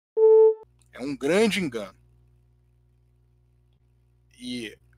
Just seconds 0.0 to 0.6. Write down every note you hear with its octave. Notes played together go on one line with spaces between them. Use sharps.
A4